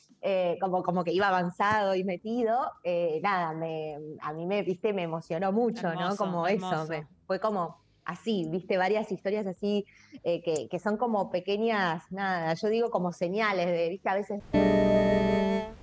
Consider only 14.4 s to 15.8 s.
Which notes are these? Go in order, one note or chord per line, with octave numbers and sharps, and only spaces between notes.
B1 G3 A3 D4 G#4 D#5